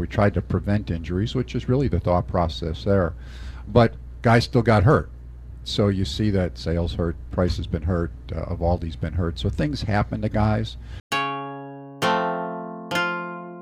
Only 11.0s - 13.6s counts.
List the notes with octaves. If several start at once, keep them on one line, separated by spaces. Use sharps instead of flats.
C#3 C#5
F3 A3 C4
F3 F4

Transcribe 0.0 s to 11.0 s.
we tried to prevent injuries, which is really the thought process there. But guys still got hurt. So you see that Sale's hurt, Price has been hurt, uh, Eovaldi's been hurt. So things happen to guys.